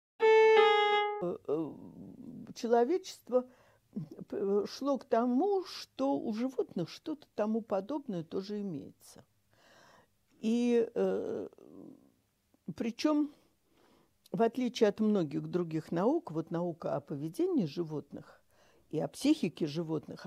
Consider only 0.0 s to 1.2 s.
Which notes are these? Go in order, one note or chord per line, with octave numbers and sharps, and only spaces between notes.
A4
G#4